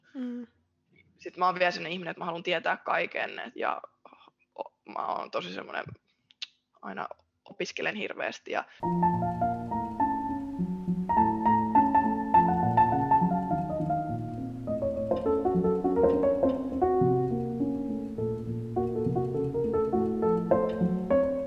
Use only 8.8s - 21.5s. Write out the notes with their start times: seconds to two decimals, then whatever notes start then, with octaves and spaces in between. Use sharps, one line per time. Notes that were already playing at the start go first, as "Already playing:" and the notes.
8.83 F3 A#5
9.02 A5
9.13 A#2
9.22 F5
9.41 A#3 F5
9.71 A2 A#5
10.00 C#4 A5
10.29 C#4
10.58 F#3
10.87 F#3
11.09 A#5
11.17 A2 A5
11.46 A2 A#5
11.75 C#4 A5
11.95 A5
12.04 A3
12.34 F3 A5
12.48 F#5
12.63 A#2 F#5
12.77 A5
12.92 C#3 F#5
13.11 A5
13.21 F#3
13.31 F5
13.51 D#3 F5
13.70 D#5
13.80 D#3
13.90 F5
14.09 A#2
14.38 C4
14.67 A2 D#5
14.82 C#5
14.96 A2 C#5
15.11 C5
15.26 C#4 A4
15.45 F#4
15.54 F#3
15.64 A4
15.84 C#4 F#4
15.96 A#4
16.03 C5
16.13 C#4
16.23 C#5
16.43 C4 C5
16.72 C4
16.82 F#4
17.01 C3
17.31 A#3
17.60 C#4
17.89 A3
18.18 A#2 A4
18.47 A#2
18.76 A#3 F#4
18.95 A4
19.06 C3
19.16 F#4
19.34 C#3 A4
19.54 A#4
19.64 A3
19.73 A4
19.93 A2 F#4
20.22 F3 A4
20.51 A3 C5
20.81 F#3
21.10 C4 C#5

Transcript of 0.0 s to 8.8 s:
Mm. Sitten mä oon vielä sellainen ihminen, että mä haluan tietää kaiken ja mä oon tosi semmoinen, aina opiskelen hirveästi ja